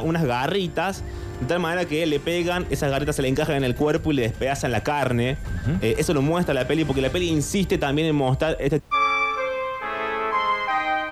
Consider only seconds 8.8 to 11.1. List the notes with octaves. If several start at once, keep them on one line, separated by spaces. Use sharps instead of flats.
C#4 A4 D6
C5
A3 C#4 E4 G#4 A4
G#3 C5 C6
D#4 D#5 G5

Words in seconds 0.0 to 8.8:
unas garritas de tal manera que le pegan, esas garretas se le encajan en el cuerpo y le despedazan la carne. Eh, eso lo muestra la peli porque la peli insiste también en mostrar este